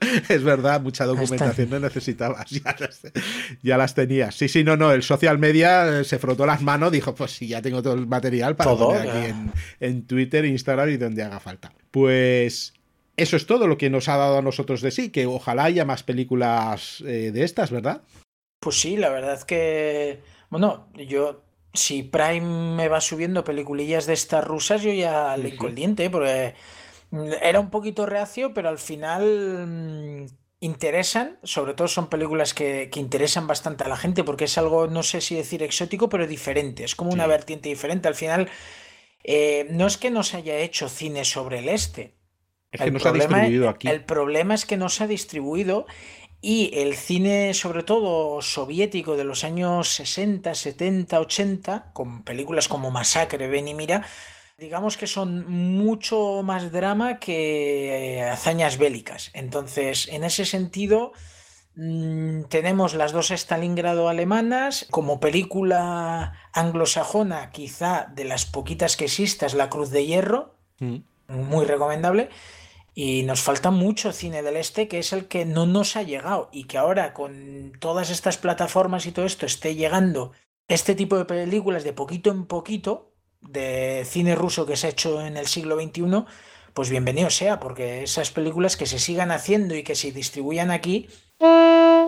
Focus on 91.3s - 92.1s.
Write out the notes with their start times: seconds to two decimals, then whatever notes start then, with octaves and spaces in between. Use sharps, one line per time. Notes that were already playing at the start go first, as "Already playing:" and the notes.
91.43 E4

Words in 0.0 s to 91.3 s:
Es verdad, mucha documentación no necesitabas. Ya las, ya las tenías. Sí, sí, no, no. El social media eh, se frotó las manos, dijo: Pues sí, ya tengo todo el material para Todo, poner aquí en, en Twitter, Instagram y donde haga falta. Pues. Eso es todo lo que nos ha dado a nosotros de sí, que ojalá haya más películas eh, de estas, ¿verdad? Pues sí, la verdad que. Bueno, yo. Si Prime me va subiendo peliculillas de estas rusas, yo ya le hinco el diente, ¿eh? porque era un poquito reacio, pero al final mm, interesan. Sobre todo son películas que, que interesan bastante a la gente, porque es algo, no sé si decir exótico, pero diferente. Es como una vertiente diferente. Al final, eh, no es que no se haya hecho cine sobre el este. Es que nos ha distribuido aquí. El problema es que no se ha distribuido y el cine, sobre todo soviético de los años 60, 70, 80, con películas como Masacre, Ven y Mira, digamos que son mucho más drama que eh, hazañas bélicas. Entonces, en ese sentido, mm, tenemos las dos Stalingrado alemanas. Como película anglosajona, quizá de las poquitas que exista, es La Cruz de Hierro, Mm. muy recomendable. Y nos falta mucho cine del este, que es el que no nos ha llegado. Y que ahora, con todas estas plataformas y todo esto, esté llegando este tipo de películas de poquito en poquito, de cine ruso que se ha hecho en el siglo XXI, pues bienvenido sea, porque esas películas que se sigan haciendo y que se distribuyan aquí,